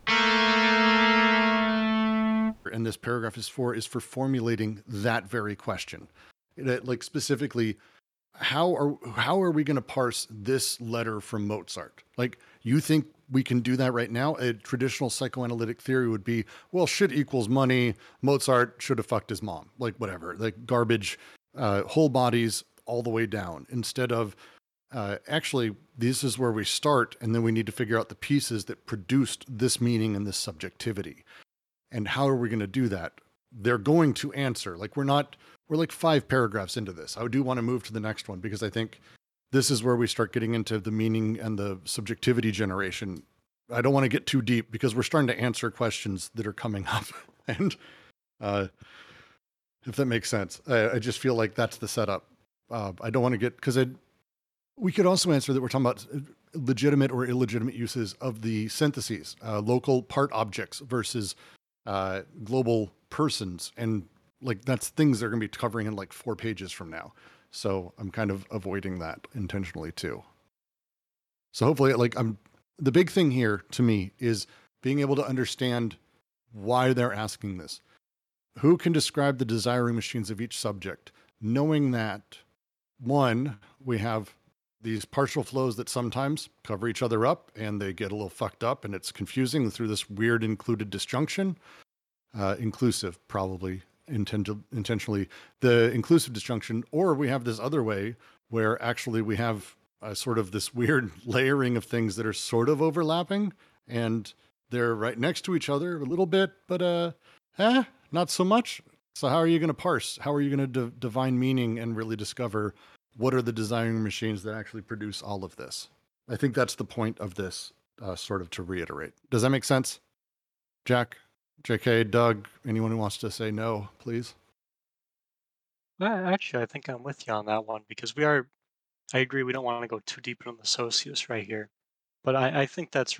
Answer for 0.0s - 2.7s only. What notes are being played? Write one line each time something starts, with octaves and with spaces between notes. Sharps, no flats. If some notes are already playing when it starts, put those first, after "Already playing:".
A3 A#3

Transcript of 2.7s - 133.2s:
and this paragraph is for is for formulating that very question. It- like specifically how are how are we going to parse this letter from Mozart? Like you think we can do that right now? A traditional psychoanalytic theory would be, well, shit equals money. Mozart should have fucked his mom, like whatever, like garbage, uh, whole bodies all the way down. Instead of uh, actually, this is where we start, and then we need to figure out the pieces that produced this meaning and this subjectivity. And how are we going to do that? They're going to answer. Like we're not, we're like five paragraphs into this. I do want to move to the next one because I think this is where we start getting into the meaning and the subjectivity generation. I don't want to get too deep because we're starting to answer questions that are coming up. and uh, if that makes sense, I, I just feel like that's the setup. Uh, I don't want to get because I we could also answer that we're talking about uh, legitimate or illegitimate uses of the syntheses, uh, local part objects versus uh, global persons, and like that's things they're going to be covering in like four pages from now. So I'm kind of avoiding that intentionally too. So hopefully, like I'm the big thing here to me is being able to understand why they're asking this. Who can describe the desiring machines of each subject? Knowing that, one, we have these partial flows that sometimes cover each other up and they get a little fucked up and it's confusing through this weird included disjunction. Uh, inclusive, probably inten- intentionally, the inclusive disjunction, or we have this other way where actually we have uh, sort of this weird layering of things that are sort of overlapping and they're right next to each other a little bit, but uh, eh, not so much. So how are you going to parse? How are you going to divine meaning and really discover what are the desiring machines that actually produce all of this? I think that's the point of this, uh, sort of to reiterate. Does that make sense? Jack, JK, Doug, anyone who wants to say no, please. Well, Actually, I think I'm with you on that one because we are. I agree. We don't want to go too deep into the socius right here, but I, I think that's